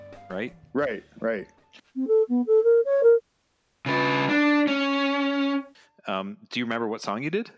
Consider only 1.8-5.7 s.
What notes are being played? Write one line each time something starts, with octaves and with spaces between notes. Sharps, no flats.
C4
A4
B3
A4
A#4
C#5
A#4
C#3 B4
D4
C#4